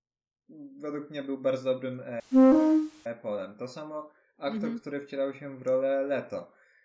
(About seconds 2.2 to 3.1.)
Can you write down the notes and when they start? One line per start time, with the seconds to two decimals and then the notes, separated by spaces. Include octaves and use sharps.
2.33 C4
2.52 D#4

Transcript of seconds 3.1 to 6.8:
polem. To samo aktor, mhm. który wcielał się w rolę Leto.